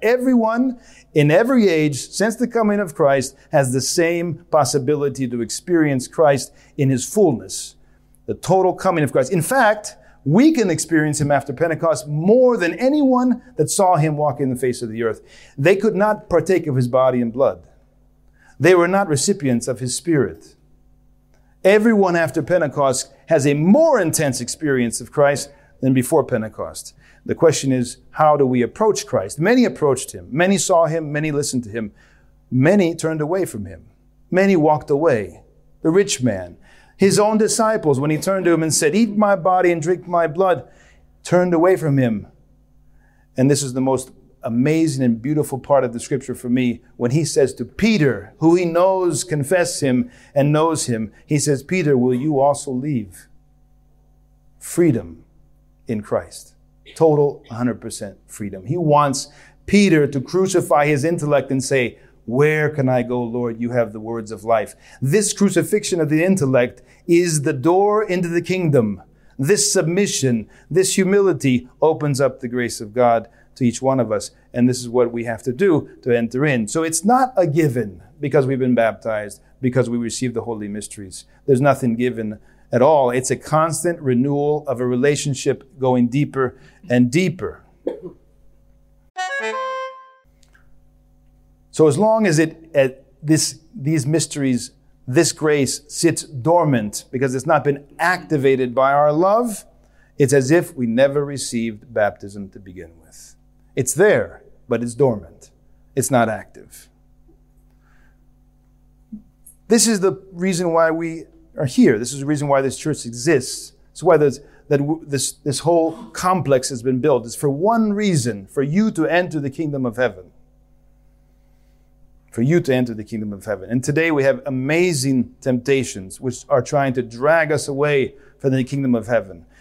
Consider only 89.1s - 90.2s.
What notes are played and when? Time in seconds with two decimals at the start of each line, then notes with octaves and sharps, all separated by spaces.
89.18 F#4
89.29 C#5
89.41 A3
89.52 C5